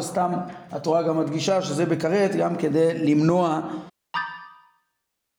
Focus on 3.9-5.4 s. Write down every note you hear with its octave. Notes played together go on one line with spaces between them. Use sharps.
A#5 B5 D6 D#6 G6 A6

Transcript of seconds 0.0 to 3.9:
סתם התורה גם מדגישה שזה בכרת גם כדי למנוע